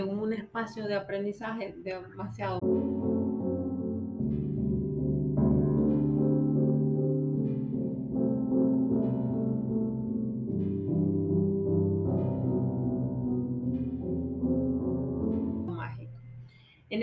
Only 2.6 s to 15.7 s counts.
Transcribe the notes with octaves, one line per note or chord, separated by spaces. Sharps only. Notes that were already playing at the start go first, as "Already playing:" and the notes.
F#2 F#3 A3 C4 F#4
F#2 F#3 A3 C4 F#4
F#2 F#3 A3 C4 F#4
F#2 F#3 A3 C4 F#4
D2 C3 G3
D2 C3 G3
D2 C3 G3
D2 C3 G3
D3 A3 C4 G4
D3 A3 C4 G4
D3 A3 C4 G4
D3 A3 C4 G4
C2 C3 F#3 A3 C4
C2 C3 F#3 A3 C4
C2 C3 F#3 A3 C4
C2 C3 F#3 A3 C4
C2 B2 A3
C2 B2 A3
C2 B2 A3
C2 B2 A3
G2 E3 G3 D4
G2 E3 G3 D4
G2 E3 G3 D4
G2 E3 G3 D4
C2 B2 F#3 B3 F#4
C2 B2 F#3 B3 F#4
C2 B2 F#3 B3 F#4
C2 B2 F#3 B3 F#4
E2 C3 F#3 C4
E2 C3 F#3 C4
E2 C3 F#3 C4
E2 C3 F#3 C4
F#2 F#3 A3 C4 E4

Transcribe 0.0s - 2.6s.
un espacio de aprendizaje demasiado